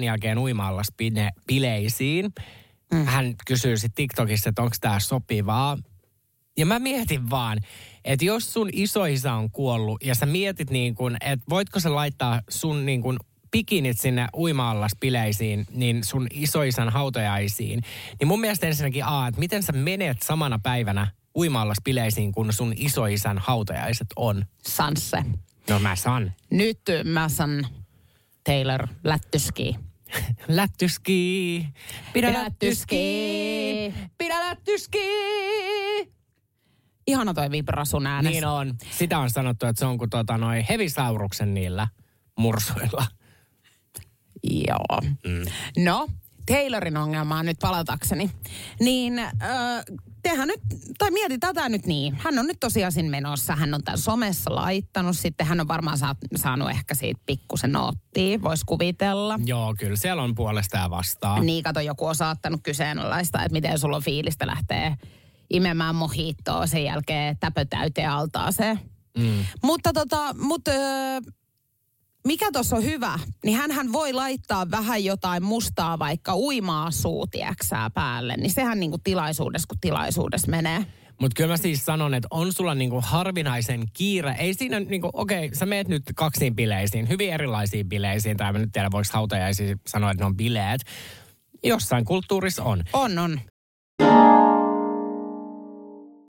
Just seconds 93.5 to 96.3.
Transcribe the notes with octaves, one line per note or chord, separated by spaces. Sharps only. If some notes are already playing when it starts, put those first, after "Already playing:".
G#3 A#3 D4 G#4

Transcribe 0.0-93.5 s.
jälkeen uimaallas-bileisiin. Mm. Hän kysyy sitten TikTokissa, että onko tämä sopivaa. Ja mä mietin vaan, että jos sun isoisä on kuollut ja sä mietit niin kuin, että voitko sä laittaa sun niin kuin pikinit sinne uimaallaspileisiin, niin sun isoisän hautajaisiin. Niin mun mielestä ensinnäkin A, että miten sä menet samana päivänä uimaallaspileisiin, kun sun isoisän hautajaiset on? Sanse. No mä san. Nyt mä san Taylor lättyski. Lättyski, pidä lättyski, pidä lättyski. Ihana toi vibrasun äänes. Niin on. Sitä on sanottu, että se on kuin tota noi hevisauruksen niillä mursuilla. Joo. Mm. No, Taylorin ongelmaan nyt palatakseni. Niin äh, tehän nyt, tai mieti tätä nyt niin. Hän on nyt tosiaan menossa. Hän on tämän somessa laittanut. Sitten hän on varmaan saat, saanut ehkä siitä pikkusen noottia, voisi kuvitella. Joo, kyllä siellä on puolesta ja vastaan. Niin, kato, joku on saattanut kyseenalaista, että miten sulla on fiilistä lähtee imemään mohittoa sen jälkeen täpö täyteen altaaseen. Mm. Mutta tota, mut, öö, mikä tuossa on hyvä, niin hän voi laittaa vähän jotain mustaa vaikka uimaa suutieksää päälle. Niin sehän niinku tilaisuudessa kun tilaisuudessa menee. Mutta kyllä mä siis sanon, että on sulla niinku harvinaisen kiire. Ei siinä niinku, okei, okay, sä meet nyt kaksiin bileisiin, hyvin erilaisiin bileisiin, tai mä nyt tiedä, voiko hautajaisiin sanoa, että ne on bileet. Jossain kulttuurissa on. On, on.